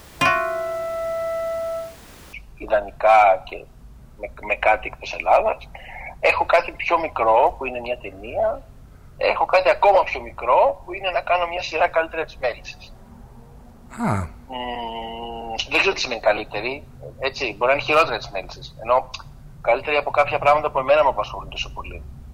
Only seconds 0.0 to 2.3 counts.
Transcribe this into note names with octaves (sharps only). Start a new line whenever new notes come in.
F4 F#4 E5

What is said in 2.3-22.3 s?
ιδανικά και με, με κάτι εκτός Ελλάδας. Έχω κάτι πιο μικρό που είναι μια ταινία, έχω κάτι ακόμα πιο μικρό που είναι να κάνω μια σειρά καλύτερα της μέλισσας. Ah. δεν ξέρω τι σημαίνει καλύτερη, έτσι, μπορεί να είναι χειρότερα της μέλισσας, ενώ καλύτερη από κάποια πράγματα που εμένα με απασχολούν τόσο πολύ.